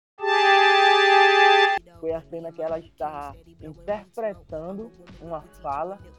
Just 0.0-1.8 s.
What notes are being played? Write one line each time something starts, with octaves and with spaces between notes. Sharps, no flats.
G4 G#4 A5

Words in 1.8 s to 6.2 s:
foi a cena que ela está interpretando uma fala